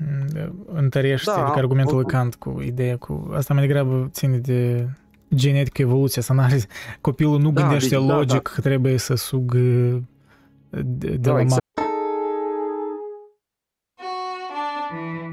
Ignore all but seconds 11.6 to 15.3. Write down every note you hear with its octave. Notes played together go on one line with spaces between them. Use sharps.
D#4 G#4 A4
F#4
D4
E3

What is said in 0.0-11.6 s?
de întărește da, adică argumentul lui Kant cu ideea cu... Asta mai degrabă ține de genetică, evoluția, să n Copilul nu da, gândește deci, logic da, da. că trebuie să sug de, de da, la exact.